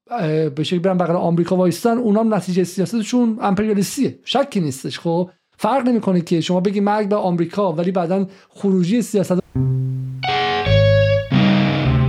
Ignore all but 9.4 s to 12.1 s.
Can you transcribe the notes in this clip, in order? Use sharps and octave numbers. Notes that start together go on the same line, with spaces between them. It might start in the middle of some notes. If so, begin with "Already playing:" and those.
C3
G#4 F#5
G#1 C#5
C#3 G3 B3 C4 D#4
D2 C3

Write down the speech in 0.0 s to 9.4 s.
به شکلی برن بغل آمریکا وایستن اونام نتیجه سیاستشون امپریالیستیه. شکی نیستش خب؟ فرق نمی‌کنه که شما بگی مرگ به آمریکا ولی بعدا خروجی سیاستات